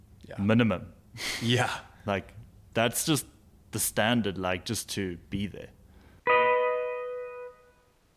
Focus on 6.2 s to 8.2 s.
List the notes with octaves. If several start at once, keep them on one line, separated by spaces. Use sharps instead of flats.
B4 D#5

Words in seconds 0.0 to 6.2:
Yeah. minimum. Yeah. Like that's just the standard, like just to be there.